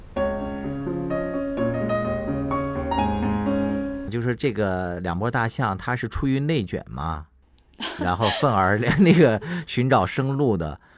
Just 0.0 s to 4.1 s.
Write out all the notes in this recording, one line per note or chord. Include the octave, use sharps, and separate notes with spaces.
C#2 C#5
C#4
C#3
F3
C#4 D#5
C#4
A#2 C#5
D#5
G#3
D#5
D#2 D#5
C#3
C#4 C#6
D#2
A#5
G#2 G#5
G#2
C#4
C#4